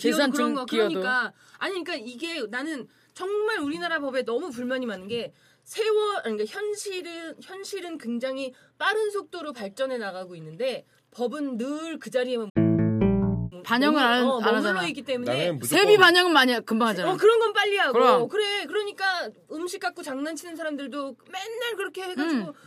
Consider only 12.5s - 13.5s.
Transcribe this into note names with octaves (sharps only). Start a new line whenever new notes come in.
A2 E3
A2
A#1 G3
A#1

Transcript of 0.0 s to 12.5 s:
기여도 재산 그런 증거 기여도. 그러니까 아니 그러니까 이게 나는 정말 우리나라 법에 너무 불만이 많은 게 세월 아니 그러니까 현실은 현실은 굉장히 빠른 속도로 발전해 나가고 있는데 법은 늘 그 자리에만